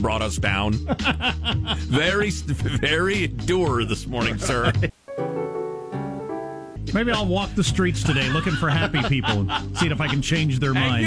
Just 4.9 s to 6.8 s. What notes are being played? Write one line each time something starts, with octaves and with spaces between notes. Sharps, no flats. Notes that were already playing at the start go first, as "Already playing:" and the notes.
C#5
C#3 E3 B3 G4 B4
F#4 A4
F#4 A4
C#2 C#3 G3
A4
E4 G4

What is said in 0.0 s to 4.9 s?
brought us down? very, very dour this morning, sir.